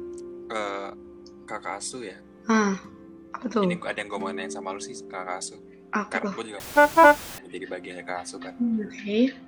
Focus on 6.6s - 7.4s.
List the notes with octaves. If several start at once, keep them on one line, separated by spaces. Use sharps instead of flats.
D4
E4
D4